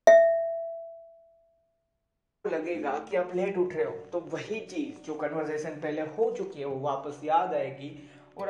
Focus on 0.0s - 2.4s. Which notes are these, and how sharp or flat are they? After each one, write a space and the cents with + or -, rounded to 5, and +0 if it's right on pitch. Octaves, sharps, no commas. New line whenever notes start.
E5 +15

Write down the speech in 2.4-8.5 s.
लगेगा कि आप लेट उठ रहे हो तो वही चीज़ जो कन्वर्सेशन पहले हो चुकी है, वो वापस याद आएगी और